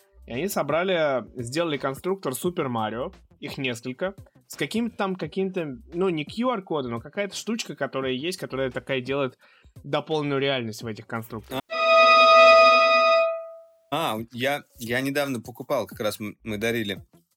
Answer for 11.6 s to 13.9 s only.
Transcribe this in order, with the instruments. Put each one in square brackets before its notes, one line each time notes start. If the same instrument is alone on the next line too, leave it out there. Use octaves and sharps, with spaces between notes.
[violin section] E5 D#6